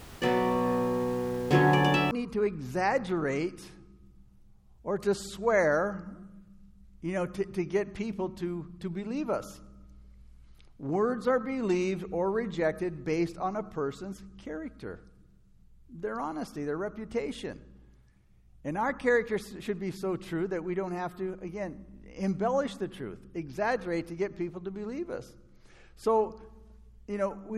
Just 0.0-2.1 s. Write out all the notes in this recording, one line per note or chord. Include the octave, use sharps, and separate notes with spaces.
B2 F#3 B3 D5
D3 F#3 C#4 C#5
D5
D5
E5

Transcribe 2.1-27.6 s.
need to exaggerate or to swear, you know, to, to get people to, to believe us. Words are believed or rejected based on a person's character their honesty, their reputation. And our character should be so true that we don't have to, again, embellish the truth, exaggerate to get people to believe us. So, you know, we